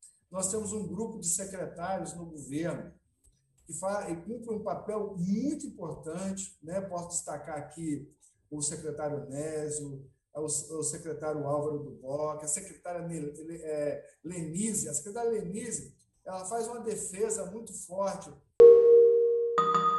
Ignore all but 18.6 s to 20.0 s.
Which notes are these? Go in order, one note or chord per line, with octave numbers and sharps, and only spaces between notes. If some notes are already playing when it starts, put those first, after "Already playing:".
Already playing: G4 A#4
D#6
D#6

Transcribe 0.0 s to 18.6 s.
nós temos um grupo de secretários no governo que cumpre um papel muito importante. Né? Posso destacar aqui o secretário Nésio, o, secretário Álvaro Duboc, a secretária é, Lenise. A secretária Lenise ela faz uma defesa muito forte